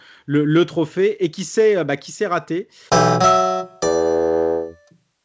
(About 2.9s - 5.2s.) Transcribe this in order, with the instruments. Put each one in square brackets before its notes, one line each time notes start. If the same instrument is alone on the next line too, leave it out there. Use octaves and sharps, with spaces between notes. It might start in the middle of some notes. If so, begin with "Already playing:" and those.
[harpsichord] B1 E3 G4
F#3 E5
[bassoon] E2 [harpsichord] D5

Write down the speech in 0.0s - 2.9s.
le, trophée et qui s'est bah, raté.